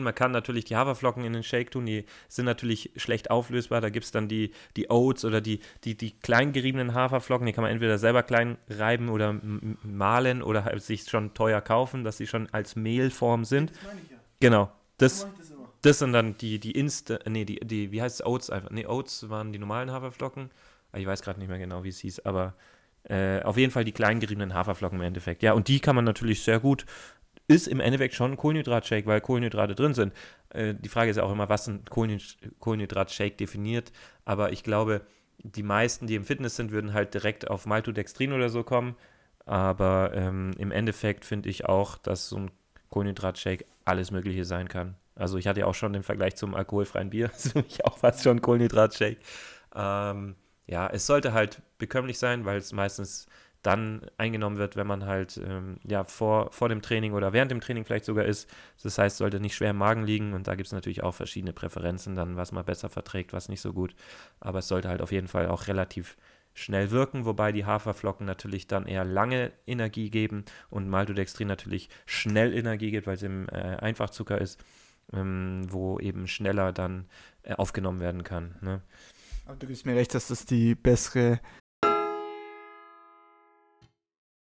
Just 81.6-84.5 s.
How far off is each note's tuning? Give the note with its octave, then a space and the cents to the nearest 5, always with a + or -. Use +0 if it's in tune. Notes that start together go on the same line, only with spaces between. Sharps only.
E4 +40 G#4 +0 E6 +40